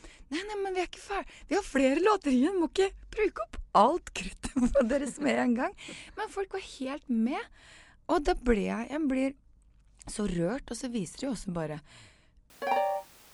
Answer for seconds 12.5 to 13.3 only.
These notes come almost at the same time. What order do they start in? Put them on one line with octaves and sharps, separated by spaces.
C#5 G5 A#5 D5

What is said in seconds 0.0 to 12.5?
Nei, nei, men vi er ikke ferdig. Vi har flere låter igjen. Må ikke bruke opp alt kruttet deres med en gang. Men folk var helt med. Og da ble jeg Jeg blir så rørt, og så viser det jo også bare